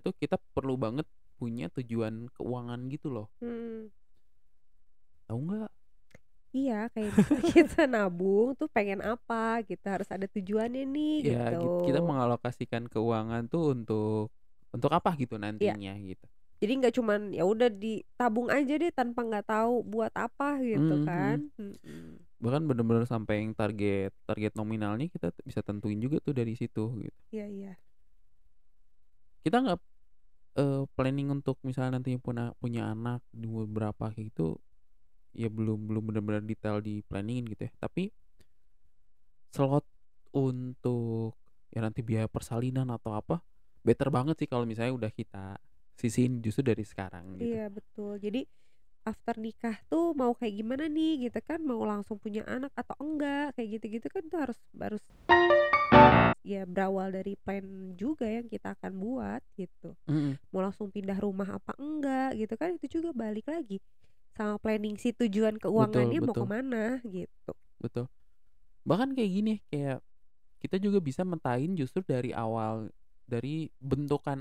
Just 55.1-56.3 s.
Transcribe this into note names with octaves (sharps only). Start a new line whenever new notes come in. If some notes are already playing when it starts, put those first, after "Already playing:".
F4 A#5 A#6
D5
D6 C#7
D2 B2 D5 A5
A#1